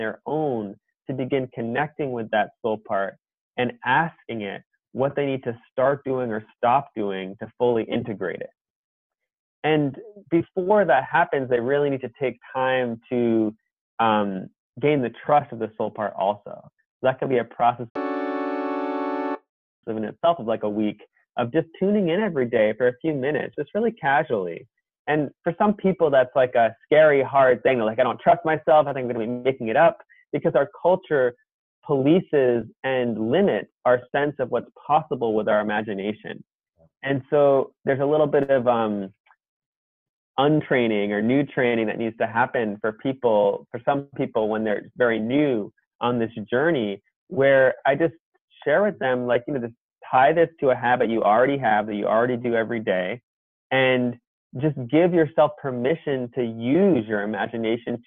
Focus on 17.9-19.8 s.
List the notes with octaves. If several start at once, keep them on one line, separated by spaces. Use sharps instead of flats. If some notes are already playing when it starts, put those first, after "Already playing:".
C#4 D4 F#4 A4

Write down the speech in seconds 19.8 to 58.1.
of in itself of like a week of just tuning in every day for a few minutes, just really casually. And for some people, that's like a scary, hard thing. Like, I don't trust myself. I think I'm going to be making it up because our culture polices and limits our sense of what's possible with our imagination. And so there's a little bit of um, untraining or new training that needs to happen for people, for some people when they're very new on this journey, where I just share with them, like, you know, just tie this to a habit you already have that you already do every day and just give yourself permission to use your imagination